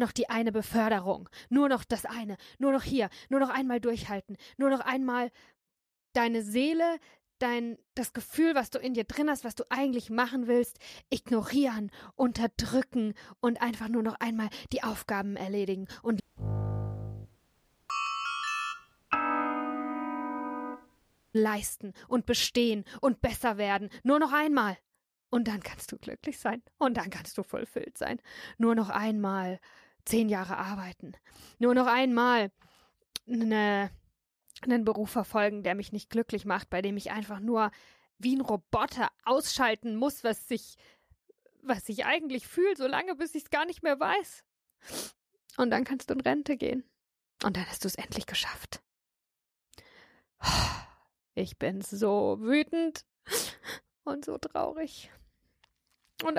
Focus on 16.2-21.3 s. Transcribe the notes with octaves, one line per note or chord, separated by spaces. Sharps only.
G#1
C#6 D6 E6
E6
F6
A6 E7
B3 D4 D#4 G#5 E6